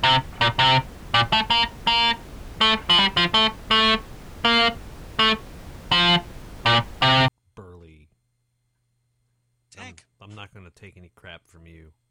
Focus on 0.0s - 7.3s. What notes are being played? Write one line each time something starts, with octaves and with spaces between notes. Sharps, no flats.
C3
A#2
C3
A#2
A3
A#3
A#3
A3
F3
G3
F3
A3
A3
A#3
A3
F3
A#2
C3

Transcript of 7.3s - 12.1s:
burly. Tank. I'm, I'm not going to take any crap from you